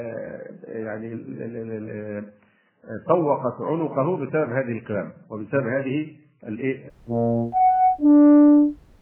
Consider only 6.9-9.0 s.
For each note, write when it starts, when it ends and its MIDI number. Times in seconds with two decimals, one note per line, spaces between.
7.09 7.42 46
7.55 7.87 78
8.01 8.66 62